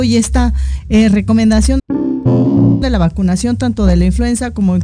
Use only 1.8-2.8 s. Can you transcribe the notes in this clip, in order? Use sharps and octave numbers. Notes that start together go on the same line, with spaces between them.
C2 C#4 D4
F2 B2 G#3 B3
C#2
A#2 F3